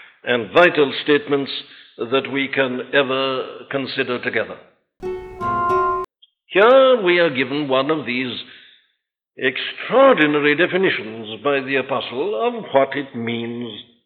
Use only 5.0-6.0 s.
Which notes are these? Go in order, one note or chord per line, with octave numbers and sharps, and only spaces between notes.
F#4 A4
G#2 B2 A3 F4
F#4 D#5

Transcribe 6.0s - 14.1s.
Here we are given one of these extraordinary definitions by the Apostle of what it means